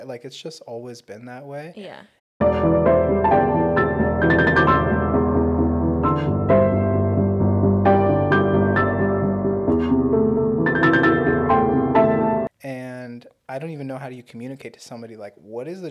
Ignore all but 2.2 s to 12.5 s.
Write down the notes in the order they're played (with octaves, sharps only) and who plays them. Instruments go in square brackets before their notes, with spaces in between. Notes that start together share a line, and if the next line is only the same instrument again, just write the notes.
[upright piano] E1 D5
E3
E1 C5 E5
G3
A5
E2 D5 G5
E3
E1 E6 A6
E1
E3 G6
A6
G6
E1 A6
D6 G6
E1 C6 E6
E1
E2
E2
E2
E3
D3 C6 E6
G1
G2 C5 E5
G1
G1
G2
G1
G2
G3 D5 G5
D3
G3 D6 G6
G1
G3 E6 A6
G3
G2
G3
E2
C3
A3
A3
E3
A6
G6
E3 E6 A6
G6
E2 E6 A6
E2
A3 G5 C6
C3
A3 E5 A5
A3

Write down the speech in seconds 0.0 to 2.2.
Like, it's just always been that way Yeah.